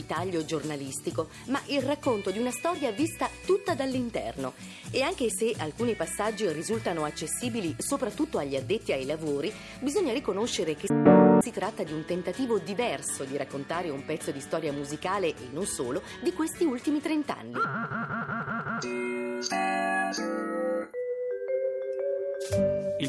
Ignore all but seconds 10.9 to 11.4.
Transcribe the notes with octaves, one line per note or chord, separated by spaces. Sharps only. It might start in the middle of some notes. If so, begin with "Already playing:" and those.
Already playing: D3 A#3
D3 F#3 A#3 D4